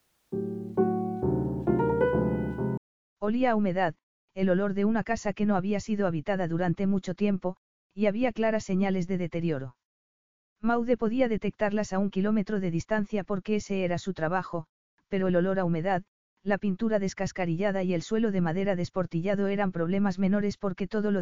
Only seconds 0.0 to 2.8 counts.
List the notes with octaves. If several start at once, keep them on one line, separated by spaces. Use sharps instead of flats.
A2 F#3 G4
A2 F#3 F#4
D2 C3 D#3 F#3
D2 C3 D#3 F#3 F4
A#4
A#4
B4
D2 C3 F3 G#3
C3 F3 G#3